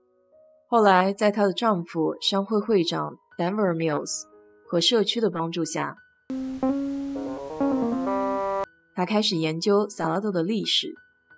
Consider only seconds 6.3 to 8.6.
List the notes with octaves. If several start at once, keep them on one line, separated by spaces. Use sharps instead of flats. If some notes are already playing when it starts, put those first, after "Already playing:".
Already playing: C4
C4
C#4
G#2
C3
C#3
D#3
D#3 C#4
D#3 C4
A#3
F3 C4
G3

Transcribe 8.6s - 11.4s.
她开始研究萨拉多的历史，